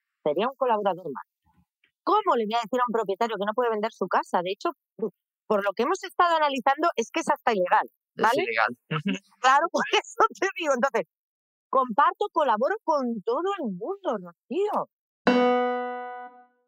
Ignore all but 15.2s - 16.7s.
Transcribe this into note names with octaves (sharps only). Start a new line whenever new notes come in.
B3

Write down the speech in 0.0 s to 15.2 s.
Sería un colaborador más. ¿Cómo le voy a decir a un propietario que no puede vender su casa? De hecho, por lo que hemos estado analizando, es que es hasta ilegal. ¿Vale? Es ilegal. claro, por eso te digo. Entonces, comparto, colaboro con todo el mundo, Rocío.